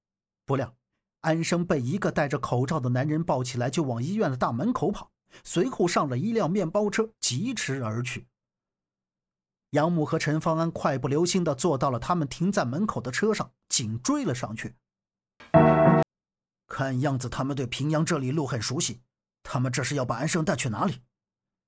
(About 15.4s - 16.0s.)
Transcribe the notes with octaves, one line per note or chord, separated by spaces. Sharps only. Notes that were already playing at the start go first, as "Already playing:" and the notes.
D#2 D#3 F#3 E5
D#3 F#3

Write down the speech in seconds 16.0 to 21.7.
看样子他们对平阳这里路很熟悉，他们这是要把安生带去哪里？